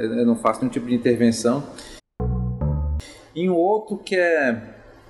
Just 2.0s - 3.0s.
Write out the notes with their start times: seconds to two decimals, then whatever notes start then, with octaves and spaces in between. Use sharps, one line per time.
2.20 B1
2.61 D2